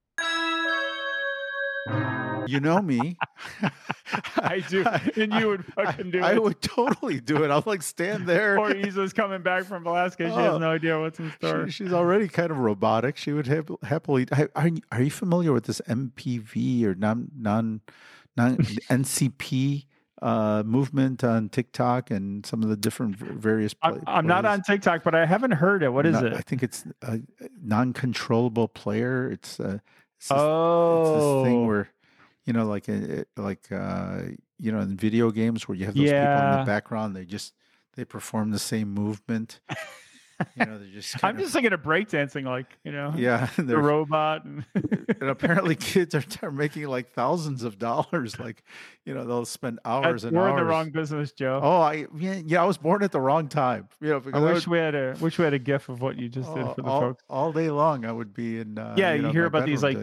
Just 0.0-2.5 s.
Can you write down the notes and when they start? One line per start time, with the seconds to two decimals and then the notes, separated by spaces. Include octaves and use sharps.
0.18 E4 E5 E6 G#6
0.65 C#5 G6
1.86 A2 C3 D#4